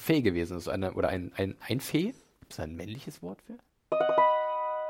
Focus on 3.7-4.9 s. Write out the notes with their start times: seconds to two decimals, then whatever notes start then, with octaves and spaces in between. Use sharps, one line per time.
3.92 D#5
4.00 F#5
4.09 D#6
4.18 B5